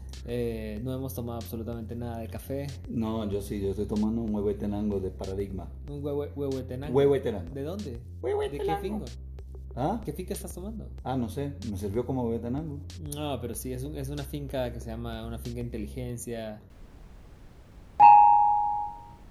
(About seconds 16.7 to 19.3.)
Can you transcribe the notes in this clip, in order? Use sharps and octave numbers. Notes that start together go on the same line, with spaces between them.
G#5 A#5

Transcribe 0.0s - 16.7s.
Eh, no hemos tomado absolutamente nada de café. No, yo sí, yo estoy tomando un huehuetenango de paradigma. ¿Un huehuetenango? Huehuetenango. ¿De dónde? ¿De qué fingo? ¿Ah? ¿Qué finca estás tomando? Ah, no sé, me sirvió como Betanango. No, pero sí, es, es una finca que se llama una finca inteligencia.